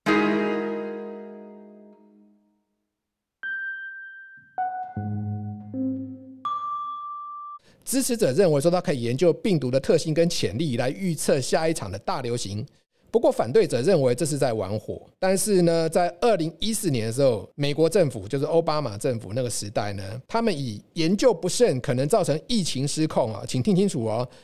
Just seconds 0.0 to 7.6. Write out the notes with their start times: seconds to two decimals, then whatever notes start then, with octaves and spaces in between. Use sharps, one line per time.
0.06 G#3 D#4 E4 F#4 G#4 A#4
3.43 G6
4.58 F#5
4.97 G#2
5.74 C4
6.45 D6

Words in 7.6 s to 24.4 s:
支持者认为说，它可以研究病毒的特性跟潜力，来预测下一场的大流行。不过，反对者认为这是在玩火。但是呢，在二零一四年的时候，美国政府就是奥巴马政府那个时代呢，他们以研究不慎可能造成疫情失控啊，请听清楚哦，